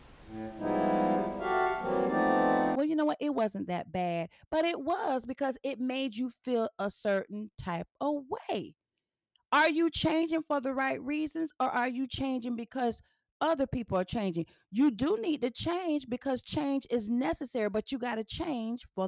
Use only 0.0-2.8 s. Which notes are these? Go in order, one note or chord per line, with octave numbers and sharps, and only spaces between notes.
A2
F3 G3 G#3 B3 D#4 E4
F#4 G4 A4 E5 F5
E3 F#3 G3 A#3 C4
F3 A3 B3 C4 D#4 D5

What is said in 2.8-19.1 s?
Well, you know what? It wasn't that bad, but it was because it made you feel a certain type of way. Are you changing for the right reasons or are you changing because other people are changing. You do need to change because change is necessary, but you got to change for